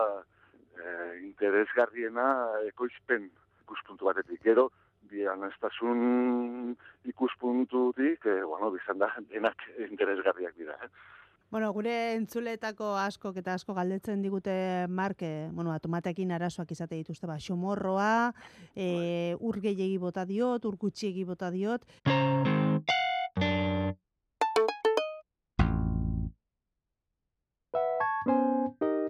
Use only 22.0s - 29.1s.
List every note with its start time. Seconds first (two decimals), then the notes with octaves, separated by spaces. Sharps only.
22.06 C#3 C#4 D4 C5 A#5
22.45 D#3 G#3 C4
22.89 F5 F#5
23.37 F#2 D4
24.41 A5
24.56 A3
24.68 G#5
24.85 A4
24.97 D#5
25.59 A1 F2
27.74 B4 E5 F#5
28.00 A5 C#6 G#6
28.26 B3 C#4 C5 G#5
28.81 D#4 G4 A#4 D#5